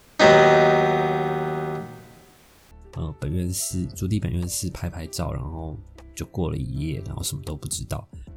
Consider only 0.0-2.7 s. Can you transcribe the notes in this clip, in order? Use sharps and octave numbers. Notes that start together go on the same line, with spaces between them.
D#2 F#3 B3 D#4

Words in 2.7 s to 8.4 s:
呃，本院寺竹地本院寺拍拍照，然后就过了一夜，然后什么都不知道。